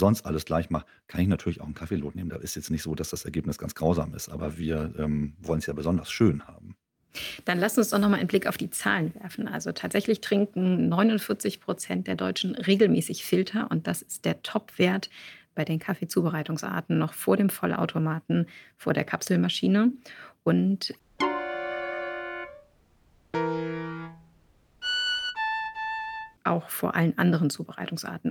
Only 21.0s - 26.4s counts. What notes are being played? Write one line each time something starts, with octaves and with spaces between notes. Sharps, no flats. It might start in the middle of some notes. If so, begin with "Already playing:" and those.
D4 F4 F#4 C#5 D5 F#5 A#5 C6
E3 A#4
F#6
A5
A5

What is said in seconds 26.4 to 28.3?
auch vor allen anderen Zubereitungsarten.